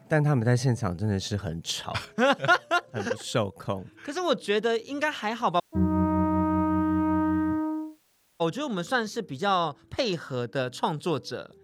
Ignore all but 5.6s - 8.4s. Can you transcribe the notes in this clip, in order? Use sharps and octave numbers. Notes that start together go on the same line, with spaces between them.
F2 F#3 D#4